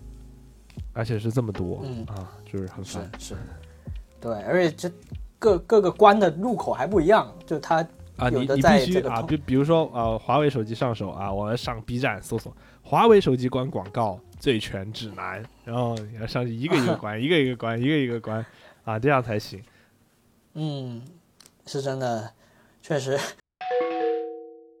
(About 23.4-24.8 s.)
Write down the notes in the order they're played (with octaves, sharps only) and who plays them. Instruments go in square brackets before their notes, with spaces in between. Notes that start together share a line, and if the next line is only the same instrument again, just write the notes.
[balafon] F#5
B4
E4
F#5
A#4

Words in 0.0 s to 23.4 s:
而且是这么多，嗯啊，就是很烦是，对，而且这各各个关的入口还不一样，就它啊！有的你你必须啊，比比如说啊，华为手机上手啊，我要上 B 站搜索华为手机关广告最全指南，然后你要上去 一个一个关，一个一个关，一个一个关 啊，这样才行。嗯，是真的，确实